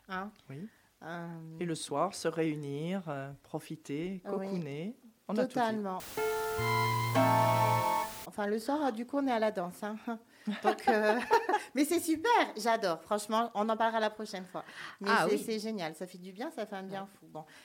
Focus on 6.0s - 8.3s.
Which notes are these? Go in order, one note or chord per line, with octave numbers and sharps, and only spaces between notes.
A4 F5 A5
A#2 B5 C6
F3 A3 C4 D#4 A4 E5 A5 C#6